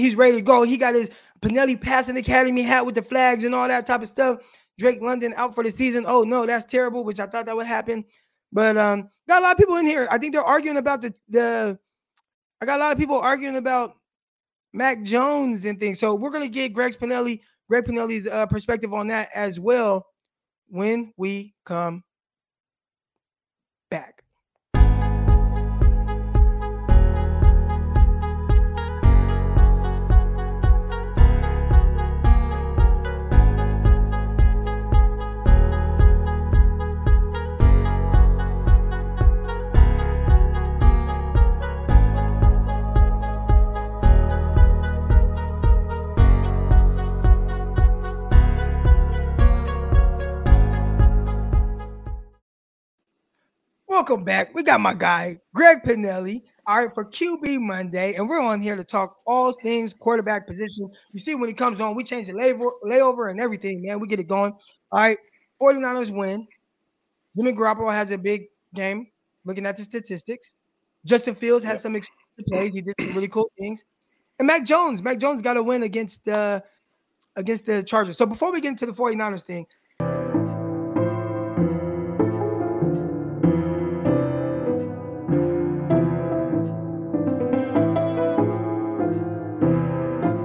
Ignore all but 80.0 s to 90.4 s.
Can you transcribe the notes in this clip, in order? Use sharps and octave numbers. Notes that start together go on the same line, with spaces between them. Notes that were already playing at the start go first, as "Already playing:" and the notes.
Already playing: E2 C3 E3 D5
A2 E3
A2 F3 C5
F2 E3
A2 F3 A4
G#4
F4
E2 D3 F3
F2 E3
E2 C3 E3 D4
G#2 E3 B3
F2 D3 F3
E2 C3 F3 E4
E4
A2 E3
G#2 E3 D4
C4
B3
C4
A2 E3 E4
E4
B4
A2 F3 G#4
G#2 E3 F4
E2 C3 E3
A2 F3 F4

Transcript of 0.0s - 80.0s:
He's ready to go. He got his Pinelli Passing Academy hat with the flags and all that type of stuff. Drake London out for the season. Oh no, that's terrible. Which I thought that would happen, but um, got a lot of people in here. I think they're arguing about the the. I got a lot of people arguing about Mac Jones and things. So we're gonna get Greg Pinelli, Greg Pinelli's uh, perspective on that as well when we come Welcome back. We got my guy, Greg Pinelli, all right, for QB Monday, and we're on here to talk all things quarterback position. You see, when he comes on, we change the layover, layover and everything, man. We get it going. All right, 49ers win. Jimmy Garoppolo has a big game, looking at the statistics. Justin Fields has some plays. He did some really cool things. And Mac Jones, Mac Jones got a win against uh, against the Chargers. So before we get into the 49ers thing,